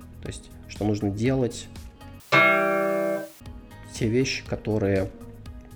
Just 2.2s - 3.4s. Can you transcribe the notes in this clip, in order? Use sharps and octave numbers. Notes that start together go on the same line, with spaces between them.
E3 G3